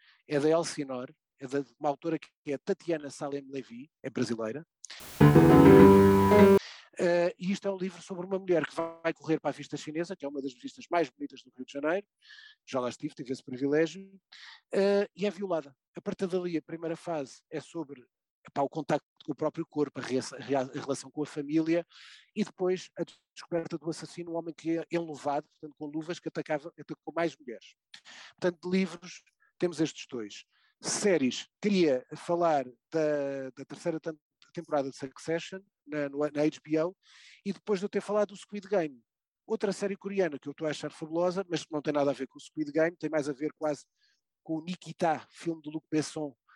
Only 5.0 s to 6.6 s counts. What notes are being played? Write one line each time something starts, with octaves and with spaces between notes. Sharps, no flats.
D2 D3
E2 E3
F#2 F#3
G2 G3
G2 G3
G#3
G3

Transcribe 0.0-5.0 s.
é da Elsinore, é de uma autora que é Tatiana Salem Levy, é brasileira,